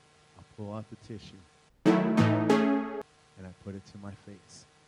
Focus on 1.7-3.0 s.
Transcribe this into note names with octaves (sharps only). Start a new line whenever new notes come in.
D#3 F#3 A3 E4
A2 E3 A3 D#4
A3 C#4 G#4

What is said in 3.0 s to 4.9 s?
and I put it to my face.